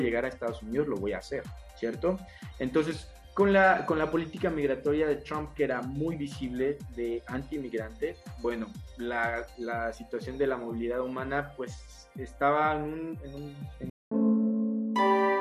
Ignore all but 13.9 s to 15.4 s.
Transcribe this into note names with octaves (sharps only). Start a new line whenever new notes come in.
A3 C#4 C5
G4 D5 B5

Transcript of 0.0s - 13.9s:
llegar a Estados Unidos, lo voy a hacer, ¿cierto? Entonces, con la, con la política migratoria de Trump, que era muy visible de anti-inmigrante, bueno, la, la, situación de la movilidad humana, pues estaba en un,